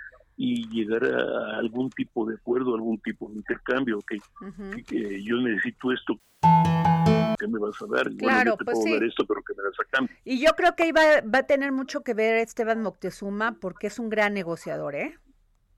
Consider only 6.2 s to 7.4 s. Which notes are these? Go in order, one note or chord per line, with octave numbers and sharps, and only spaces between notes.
E3 A5
E3
E3 G#5
A3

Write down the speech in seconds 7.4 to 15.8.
¿qué me vas a dar? Claro, te pues puedo dar esto, pero que me das a cambio. Y yo creo que ahí va, a tener mucho que ver Esteban Moctezuma, porque es un gran negociador, ¿eh?